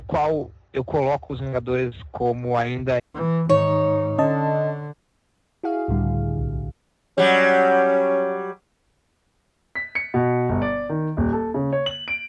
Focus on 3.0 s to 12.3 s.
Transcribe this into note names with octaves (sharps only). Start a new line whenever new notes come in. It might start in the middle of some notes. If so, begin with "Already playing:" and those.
E3
G#2 D#3 D#4 C#5
D3 C#4 D#5 A5
E4 F#4 G#4 F5
C#2 A2 D3 G3
B1
F#3 G3 C#4
B6
C#7
B2
G1
D5
D#3
D#1
A4
C#3
C#5
F#7
D7